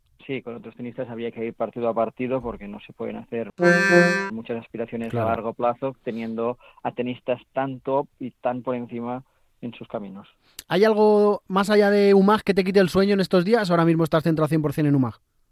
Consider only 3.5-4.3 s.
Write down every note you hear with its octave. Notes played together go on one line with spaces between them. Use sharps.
F3 G3
F3